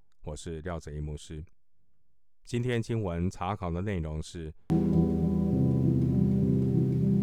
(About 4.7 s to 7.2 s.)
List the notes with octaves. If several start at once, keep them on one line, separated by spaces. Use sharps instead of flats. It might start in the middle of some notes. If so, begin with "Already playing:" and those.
Already playing: E2 G3
E2
G3
C3
E2
G3
C3
E2
G3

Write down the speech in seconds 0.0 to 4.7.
我是廖哲一牧师。今天经文查考的内容是